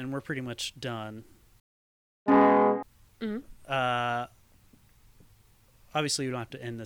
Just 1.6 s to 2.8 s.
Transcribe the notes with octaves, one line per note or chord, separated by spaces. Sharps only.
B2 G#3 C#4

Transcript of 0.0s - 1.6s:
and we're pretty much done.